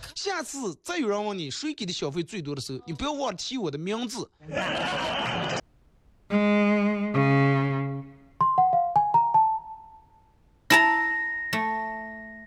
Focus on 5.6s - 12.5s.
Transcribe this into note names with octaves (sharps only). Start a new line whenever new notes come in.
G#3
C#3
C6
F#5
F5
G#5
A#5
A5
E4 A5 A#5 A#6
A3